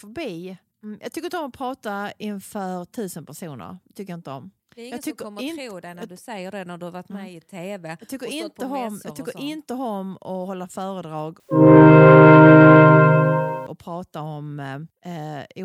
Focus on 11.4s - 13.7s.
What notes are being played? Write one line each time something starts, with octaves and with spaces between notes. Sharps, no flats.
C3 D#3 D#4 G4 A#4 C5